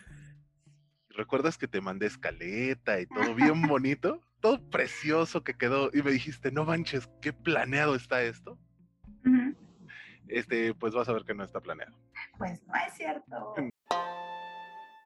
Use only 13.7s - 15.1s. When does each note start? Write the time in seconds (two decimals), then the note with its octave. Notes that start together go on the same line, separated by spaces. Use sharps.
13.91 F3 A5